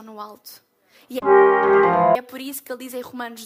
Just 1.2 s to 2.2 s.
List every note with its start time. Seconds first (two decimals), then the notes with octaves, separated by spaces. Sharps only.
1.22 G#3 C#4 G4 A#4
1.63 G#3
1.73 G#3
1.83 F3
1.93 E3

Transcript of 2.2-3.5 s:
é por isso que ele diz em Romanos